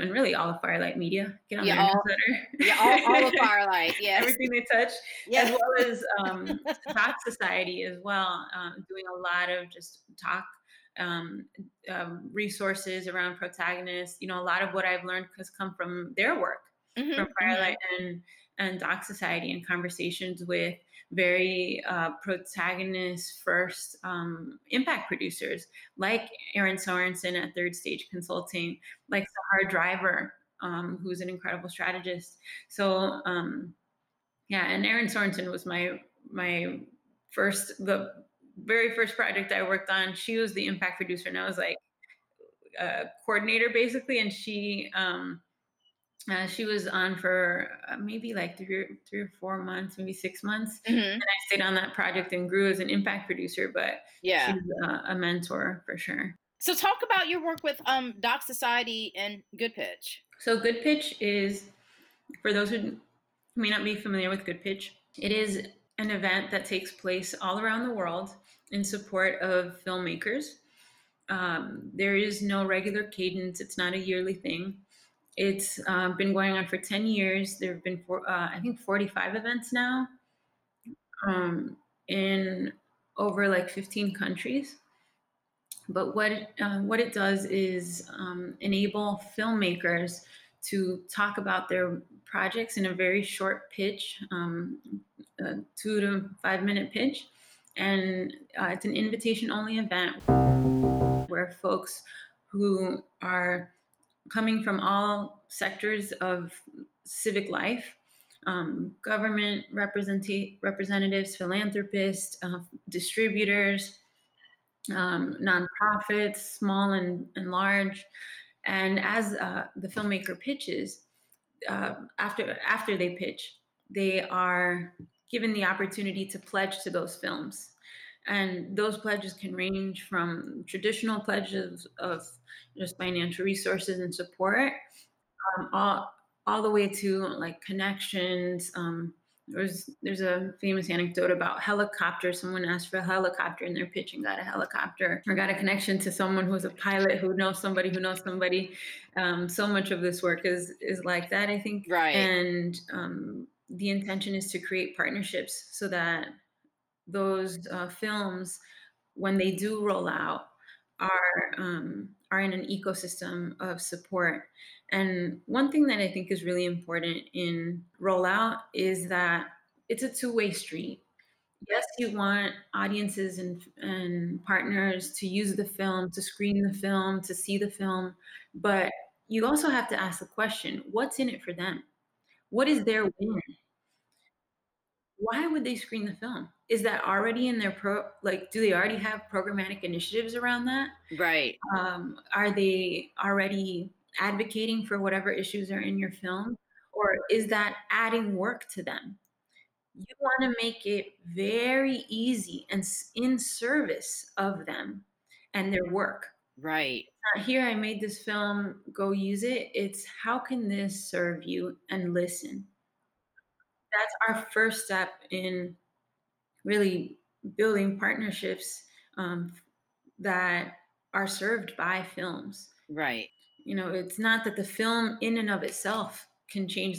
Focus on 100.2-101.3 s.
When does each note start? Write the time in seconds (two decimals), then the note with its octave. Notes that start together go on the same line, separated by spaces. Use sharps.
100.28 C2
100.46 C3
100.64 C3
100.83 C2
101.01 C2